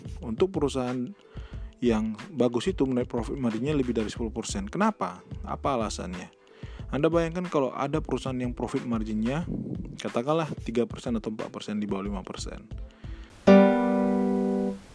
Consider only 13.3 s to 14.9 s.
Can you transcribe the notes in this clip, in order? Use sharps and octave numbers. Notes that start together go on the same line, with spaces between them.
G3 B3 G4 A#4 D5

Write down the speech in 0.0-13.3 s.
untuk perusahaan yang bagus itu net profit marginnya lebih dari 10%. Kenapa? Apa alasannya? Anda bayangkan kalau ada perusahaan yang profit marginnya katakanlah 3% atau 4% di bawah 5%.